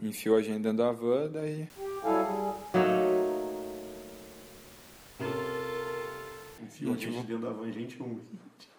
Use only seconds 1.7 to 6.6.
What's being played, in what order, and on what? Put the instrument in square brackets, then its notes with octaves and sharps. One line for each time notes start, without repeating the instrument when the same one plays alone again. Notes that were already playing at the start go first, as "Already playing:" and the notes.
[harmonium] G4
F#3 G3 E4 A4 F5 G#5
G3 G#4
[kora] F#3 A3 A#3 D#4
[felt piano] C3 A#3 C#4 [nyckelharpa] F4 A4 [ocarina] A#4